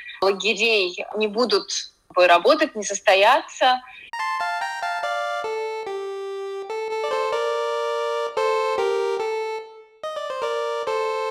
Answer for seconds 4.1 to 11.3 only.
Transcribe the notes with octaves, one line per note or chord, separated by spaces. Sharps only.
A#5
A5 C6
F5 A5
G5 A#5
F5 A5
D5 F5
A4
G4
A4
A4
D5
A4 C5
A#4 D5
A4 C5
G4 A#4
A4
D#5
D5
C5
A#4 D5
A4 C5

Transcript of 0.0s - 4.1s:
лагерей не будут работать, не состояться.